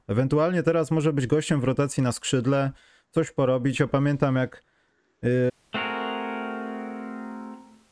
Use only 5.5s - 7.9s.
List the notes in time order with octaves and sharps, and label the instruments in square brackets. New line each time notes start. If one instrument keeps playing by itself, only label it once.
[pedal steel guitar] A3 C4 F#4 G#4 A#4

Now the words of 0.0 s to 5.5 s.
Ewentualnie teraz może być gościem w rotacji na skrzydle, coś porobić. Ja pamiętam jak, yy,